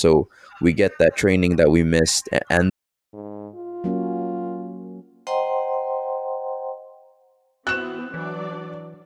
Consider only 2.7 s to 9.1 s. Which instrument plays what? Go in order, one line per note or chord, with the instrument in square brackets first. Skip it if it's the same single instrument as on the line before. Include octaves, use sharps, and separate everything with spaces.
[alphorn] G#2
F4
[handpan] F#3 A#3 C#4
[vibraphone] C5 D#5 F#5 G5 A#5 C6
[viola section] E3 B3 C4 [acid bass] F#4 [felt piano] F#6 E7
[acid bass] E3 [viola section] F#3 D4 D5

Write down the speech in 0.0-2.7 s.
so we get that training that we missed and